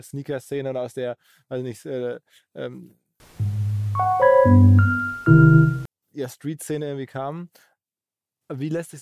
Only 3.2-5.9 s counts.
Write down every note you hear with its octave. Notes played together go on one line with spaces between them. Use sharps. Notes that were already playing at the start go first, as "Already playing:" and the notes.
G#2
F#5 C#6
C5 C#5 B5 G#6
G2 B3
F6
G#1 C3 D#3 E4 F6